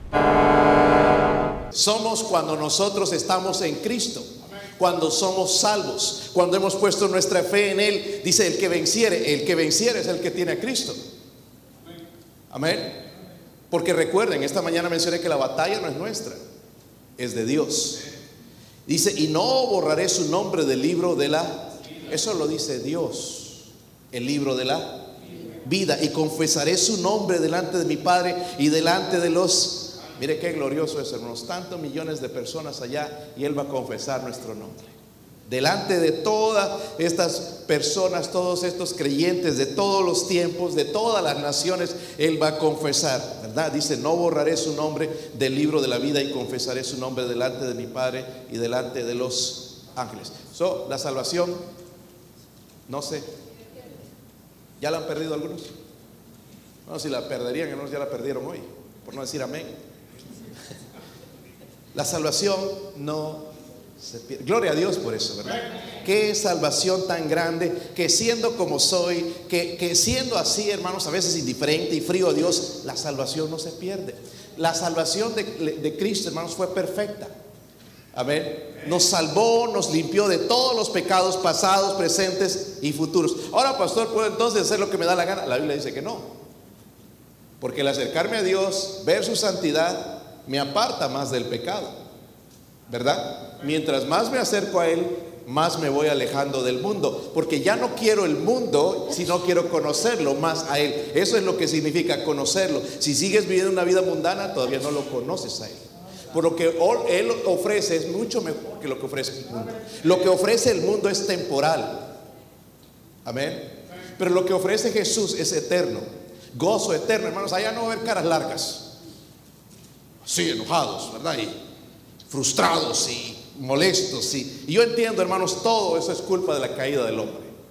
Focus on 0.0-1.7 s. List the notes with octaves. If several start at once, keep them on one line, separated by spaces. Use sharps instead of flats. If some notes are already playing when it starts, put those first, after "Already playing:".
G2 B2 D3 D#3 G#3 A3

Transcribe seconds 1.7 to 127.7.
somos cuando nosotros estamos en Cristo cuando somos salvos, cuando hemos puesto nuestra fe en Él. Dice, el que venciere, el que venciere es el que tiene a Cristo. Amén. Porque recuerden, esta mañana mencioné que la batalla no es nuestra, es de Dios. Dice, y no borraré su nombre del libro de la... Eso lo dice Dios, el libro de la vida. Y confesaré su nombre delante de mi Padre y delante de los... Mire qué glorioso es, hermanos. Tantos millones de personas allá y Él va a confesar nuestro nombre. Delante de todas estas personas, todos estos creyentes de todos los tiempos, de todas las naciones, Él va a confesar, ¿verdad? Dice, no borraré su nombre del libro de la vida y confesaré su nombre delante de mi Padre y delante de los ángeles. So, la salvación, no sé. ¿Ya la han perdido algunos? No, si la perderían, algunos ya la perdieron hoy, por no decir amén. La salvación no Gloria a Dios por eso, ¿verdad? Qué salvación tan grande, que siendo como soy, que, siendo así, hermanos, a veces indiferente y frío a Dios, la salvación no se pierde. La salvación de, de Cristo, hermanos, fue perfecta. Amén. Nos salvó, nos limpió de todos los pecados pasados, presentes y futuros. Ahora, pastor, ¿puedo entonces hacer lo que me da la gana? La Biblia dice que no. Porque el acercarme a Dios, ver su santidad, me aparta más del pecado. ¿Verdad? mientras más me acerco a Él, más me voy alejando del mundo, porque ya no quiero el mundo, sino quiero conocerlo más a Él. Eso es lo que significa conocerlo. Si sigues viviendo una vida mundana, todavía no lo conoces a Él. Por lo que Él ofrece es mucho mejor que lo que ofrece el mundo. Lo que ofrece el mundo es temporal. Amén. Pero lo que ofrece Jesús es eterno. Gozo eterno, hermanos. Allá no va a haber caras largas. Sí, enojados, ¿verdad? Y frustrados y molestos. Y, yo entiendo, hermanos, todo eso es culpa de la caída del hombre.